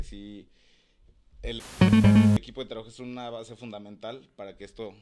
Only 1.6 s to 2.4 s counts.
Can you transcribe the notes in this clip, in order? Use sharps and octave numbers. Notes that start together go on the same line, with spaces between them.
G#2 F#3
A3
G#2 G3
A3